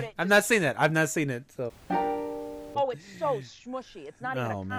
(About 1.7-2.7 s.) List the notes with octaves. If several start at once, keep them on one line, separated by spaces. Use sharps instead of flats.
D4 G4 A#4 G5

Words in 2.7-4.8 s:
Oh, it's so smushy. It's not even Oh, a man.